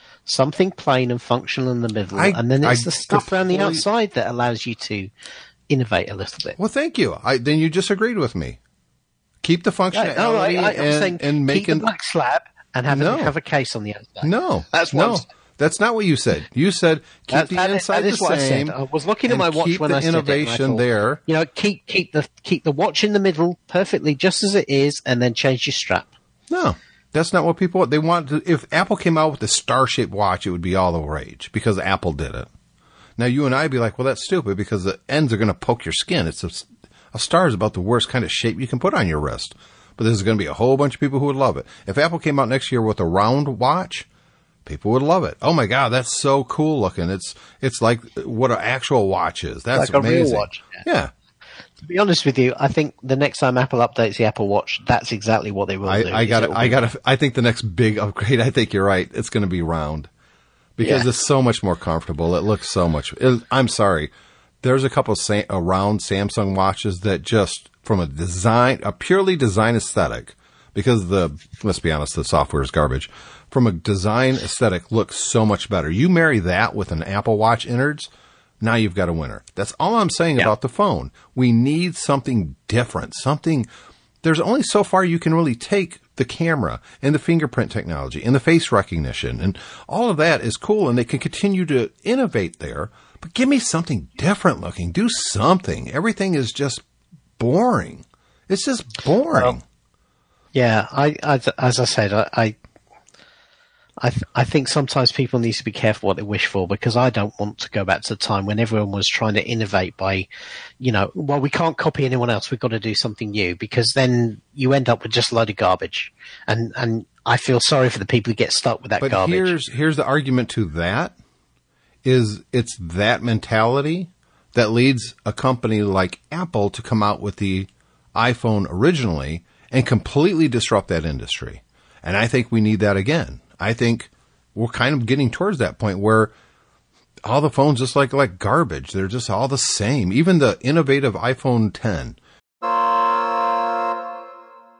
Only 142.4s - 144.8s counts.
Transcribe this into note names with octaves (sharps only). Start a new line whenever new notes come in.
A#3 F4 C5 C#5 E6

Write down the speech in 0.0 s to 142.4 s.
something plain and functional in the middle, I- and then it's I the stuff around the outside that allows you to innovate a little bit. Well, thank you. I, then you just agreed with me. Keep the functionality all right, I, and, saying and keep making the black slab and have No. a, have a case on the outside. no. That's what no. That's not what you said. You said keep That- the that is- inside that is the what I same. said. I was looking at my watch keep when the I said it, I innovation thought, there. You know, keep keep the keep the watch in the middle perfectly just as it is, and then change your strap. No, that's not what people want. They want to, if Apple came out with a star shaped watch, it would be all the rage because Apple did it. Now you and I would be like, well, that's stupid because the ends are going to poke your skin. It's a, a star is about the worst kind of shape you can put on your wrist. But there's going to be a whole bunch of people who would love it. If Apple came out next year with a round watch, people would love it. Oh my god, that's so cool looking. It's it's like what an actual watch is. That's Like a real amazing. watch, Yeah. To be honest with you, I think the next time Apple updates the Apple Watch, that's exactly what they will do. I, I got I got I think the next big upgrade. I think you're right. It's going to be round because Yeah. it's so much more comfortable. It looks so much. It, I'm sorry. There's a couple of sa- uh, around Samsung watches that just from a design, a purely design aesthetic, because the let's be honest, the software is garbage. From a design aesthetic, looks so much better. You marry that with an Apple Watch innards, now you've got a winner. That's all I'm saying Yeah. about the phone. We need something different, something there's only so far you can really take the camera and the fingerprint technology and the face recognition and all of that is cool and they can continue to innovate there. But give me something different looking. Do something. Everything is just boring. It's just boring. Well, Yeah, I, I as I said, I, I, I, th- I think sometimes people need to be careful what they wish for because I don't want to go back to the time when everyone was trying to innovate by, you know, well, we can't copy anyone else. We've got to do something new because then you end up with just a load of garbage. And, and I feel sorry for the people who get stuck with that but garbage. here's here's the argument to that is it's that mentality that leads a company like Apple to come out with the iPhone originally and completely disrupt that industry. And I think we need that again. I think we're kind of getting towards that point where all the phones just like like garbage. They're just all the same. Even the innovative iPhone 10